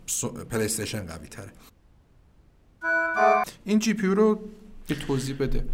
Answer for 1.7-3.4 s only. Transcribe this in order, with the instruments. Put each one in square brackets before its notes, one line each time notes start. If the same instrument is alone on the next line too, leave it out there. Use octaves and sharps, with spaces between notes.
[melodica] E4 [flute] F#6
[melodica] G#3 A3 D6 [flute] F#5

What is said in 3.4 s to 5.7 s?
این GPU رو یه توضیح بده.